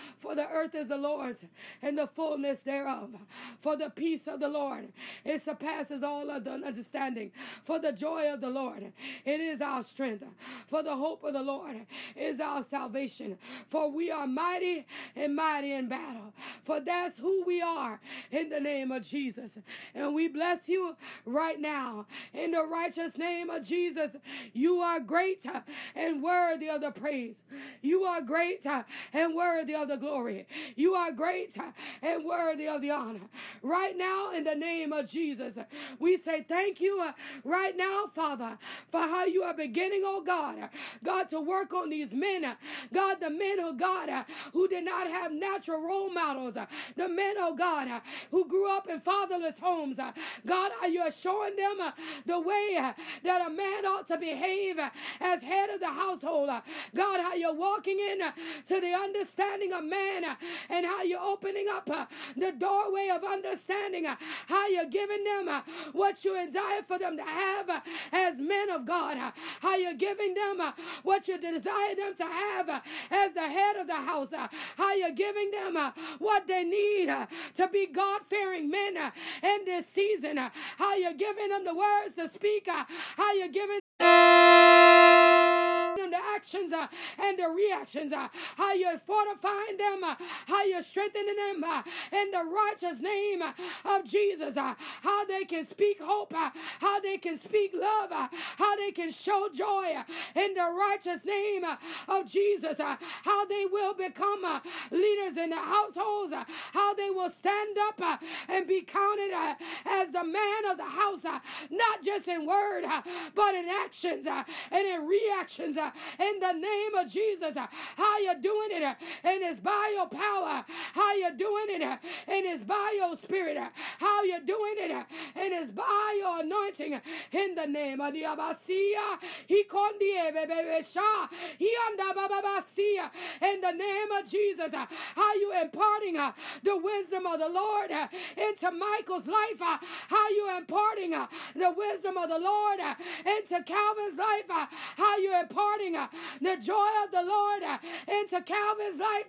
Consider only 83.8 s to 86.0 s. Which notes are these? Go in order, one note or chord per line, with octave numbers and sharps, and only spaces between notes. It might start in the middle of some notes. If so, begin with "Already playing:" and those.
F4 E5